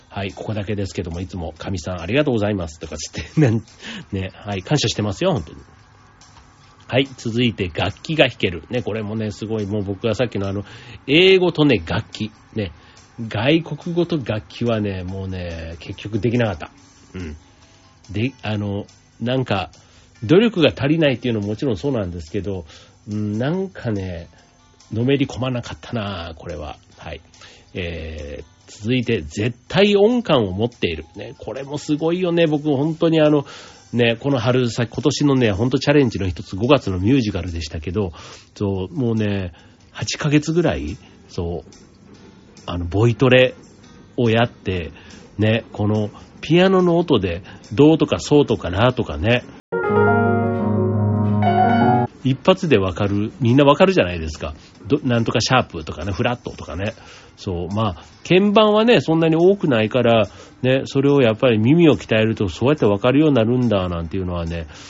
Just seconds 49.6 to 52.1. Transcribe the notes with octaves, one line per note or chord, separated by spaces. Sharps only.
F#3 A#4
G#4
G#2
A#4
A#3 F5
F#3
F#3
G#2
F#3
G#2
G#2
G#2
F#5
F#3 F5
F#5
A#3
F#5
B2 G#5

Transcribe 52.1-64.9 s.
一発でわかる、みんなわかるじゃないですか。なんとかシャープとかね、フラットとかね。そう、まあ、鍵盤はね、そんなに多くないから、ね、それをやっぱり耳を鍛えるとそうやってわかるようになるんだ、なんていうのはね、